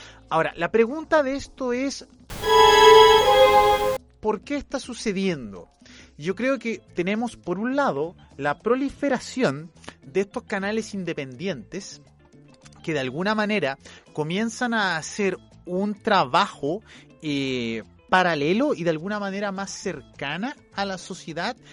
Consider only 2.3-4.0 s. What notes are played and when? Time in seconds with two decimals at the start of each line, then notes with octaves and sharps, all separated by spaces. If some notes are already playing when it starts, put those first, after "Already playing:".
2.45 G#4 A4 B5 G#6
3.23 G#4 C5 G#5